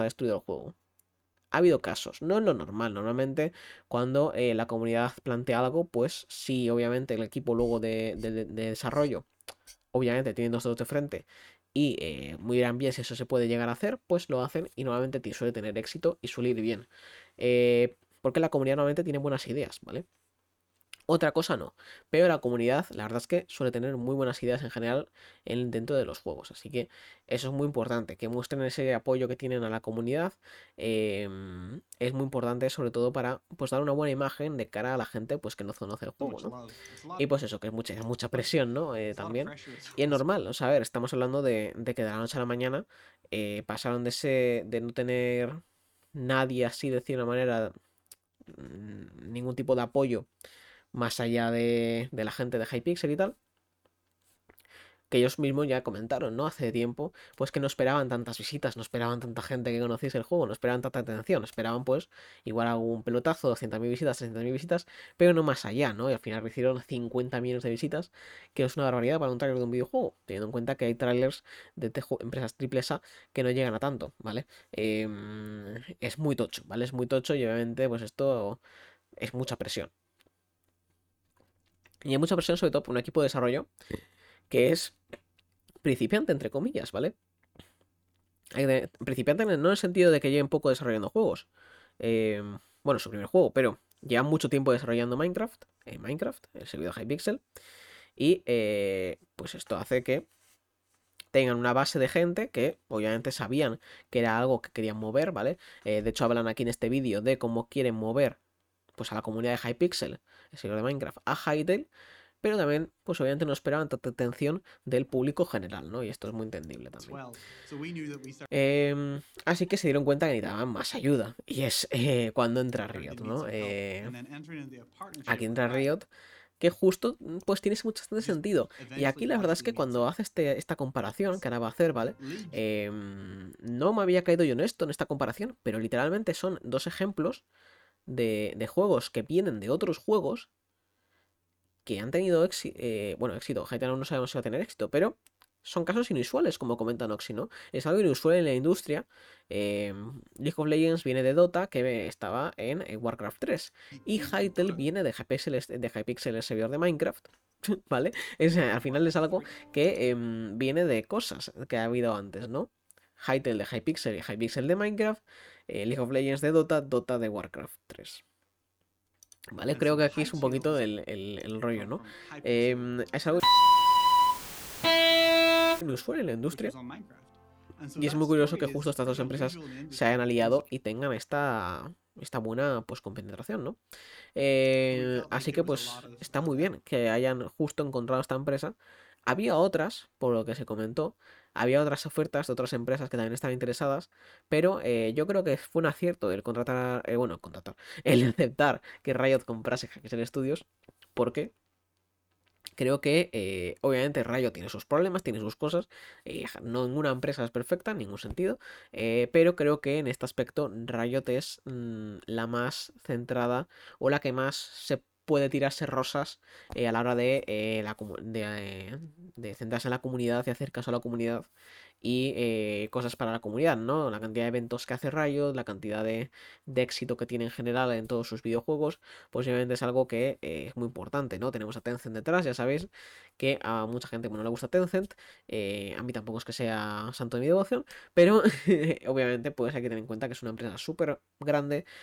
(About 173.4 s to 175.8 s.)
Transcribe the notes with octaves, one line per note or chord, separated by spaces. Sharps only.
B5
E4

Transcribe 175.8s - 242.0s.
inusual en la industria. Y es muy curioso que justo estas dos empresas se hayan aliado y tengan esta, esta buena pues compenetración, ¿no? Eh, así que pues está muy bien que hayan justo encontrado esta empresa. Había otras, por lo que se comentó, había otras ofertas de otras empresas que también estaban interesadas, pero eh, yo creo que fue un acierto el contratar, eh, bueno, contratar, el aceptar que Riot comprase Hackers Studios, porque Creo que eh, obviamente Rayo tiene sus problemas, tiene sus cosas, eh, no ninguna empresa es perfecta en ningún sentido, eh, pero creo que en este aspecto Riot es mm, la más centrada o la que más se puede tirarse rosas a la hora de, la, de, de, centrarse en la comunidad y hacer caso a la comunidad y eh, cosas para la comunidad, ¿no? La cantidad de eventos que hace Riot, la cantidad de, éxito que tiene en general en todos sus videojuegos, pues obviamente es algo que eh, es muy importante, ¿no? Tenemos a Tencent detrás, ya sabéis que a mucha gente no le gusta Tencent, eh, a mí tampoco es que sea santo de mi devoción, pero obviamente pues hay que tener en cuenta que es una empresa súper grande